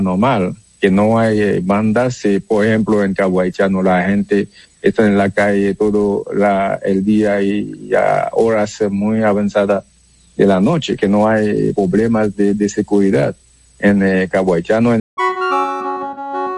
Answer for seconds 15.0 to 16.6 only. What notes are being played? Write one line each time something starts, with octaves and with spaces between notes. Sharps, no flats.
F#4 B5 C#6
F#4
F6
C#4 D6 E6
F#4
C#4
C#4
C#4
F#4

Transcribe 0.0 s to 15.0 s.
normal que no hay eh, bandas, eh, por ejemplo, en Cabo Haitiano la gente está en la calle todo la, el día y a horas muy avanzadas de la noche, que no hay problemas de, de seguridad en eh, Cabo Haitiano, en